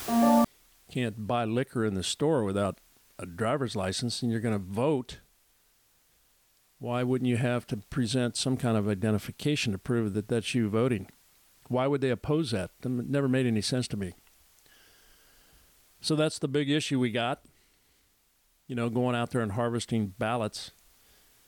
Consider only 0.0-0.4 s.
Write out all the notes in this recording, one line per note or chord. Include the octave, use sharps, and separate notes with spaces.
A#3
D4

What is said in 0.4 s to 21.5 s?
you can't buy liquor in the store without a driver's license and you're going to vote. Why wouldn't you have to present some kind of identification to prove that that's you voting? Why would they oppose that? It never made any sense to me. So that's the big issue we got. You know, going out there and harvesting ballots.